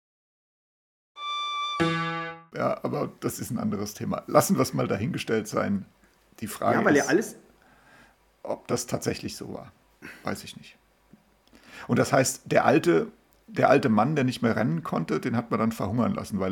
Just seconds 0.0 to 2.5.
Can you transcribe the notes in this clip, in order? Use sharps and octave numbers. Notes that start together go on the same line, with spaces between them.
D6
E3